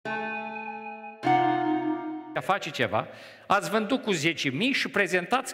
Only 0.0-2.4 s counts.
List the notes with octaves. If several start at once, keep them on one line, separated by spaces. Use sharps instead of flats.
A3 G#5
C3 D#4 F4 F#5